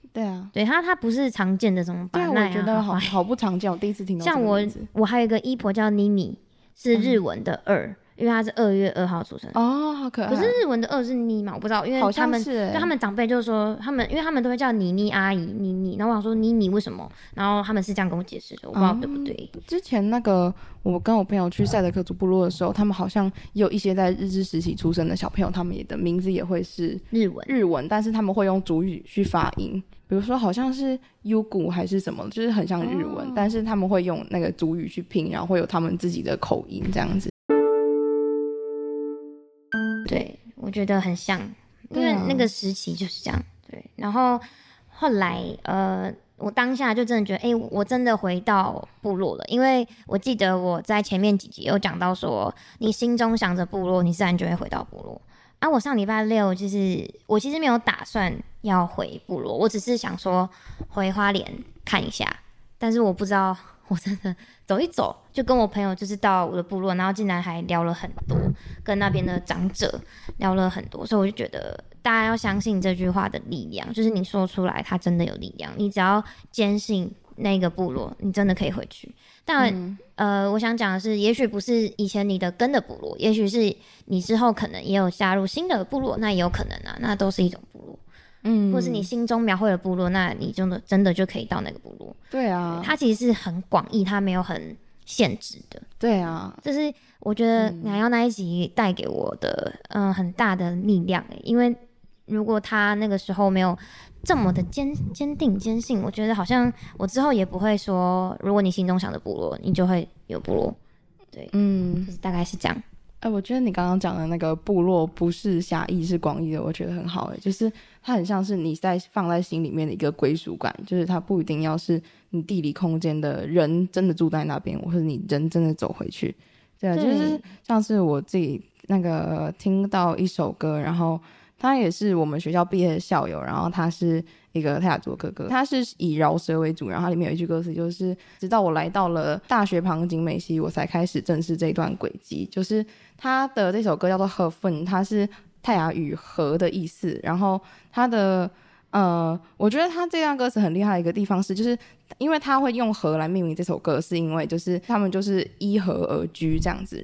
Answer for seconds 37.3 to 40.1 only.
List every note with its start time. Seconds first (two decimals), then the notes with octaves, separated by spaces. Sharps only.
37.49 D4 A4
39.72 A3 G6